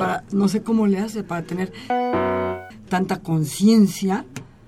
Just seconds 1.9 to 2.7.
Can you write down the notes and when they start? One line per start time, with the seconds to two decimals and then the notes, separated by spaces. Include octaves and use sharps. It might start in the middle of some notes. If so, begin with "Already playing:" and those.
Already playing: B3 F#5
2.13 F#2